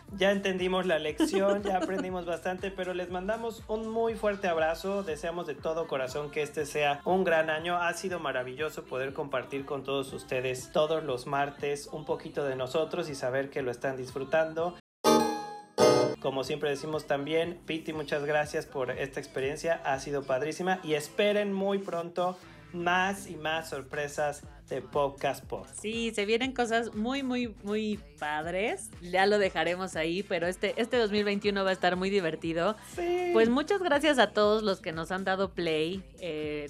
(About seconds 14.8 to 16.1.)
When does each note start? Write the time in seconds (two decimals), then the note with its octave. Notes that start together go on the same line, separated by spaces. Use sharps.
15.05 D#2 D#4 A4 C5 D6
15.20 G#5
15.78 C#2 B2 D3 D#4 C6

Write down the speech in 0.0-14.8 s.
ya entendimos la lección, ya aprendimos bastante, pero les mandamos un muy fuerte abrazo. Deseamos de todo corazón que este sea un gran año. Ha sido maravilloso poder compartir con todos ustedes todos los martes un poquito de nosotros y saber que lo están disfrutando.